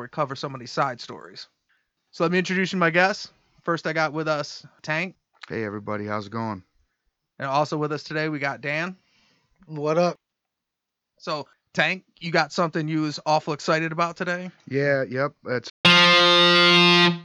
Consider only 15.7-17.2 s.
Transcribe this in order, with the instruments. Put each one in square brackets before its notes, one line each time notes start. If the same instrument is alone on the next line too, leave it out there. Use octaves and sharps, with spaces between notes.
[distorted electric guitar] F3